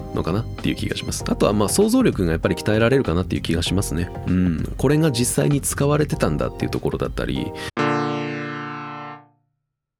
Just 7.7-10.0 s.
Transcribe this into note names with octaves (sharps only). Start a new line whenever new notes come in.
A#2 D3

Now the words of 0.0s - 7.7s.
のかなっていう気がします。あとはまあ想像力がやっぱり鍛えられるかなっていう気がしますね。うん。これが実際に使われてたんだっていうところだったり、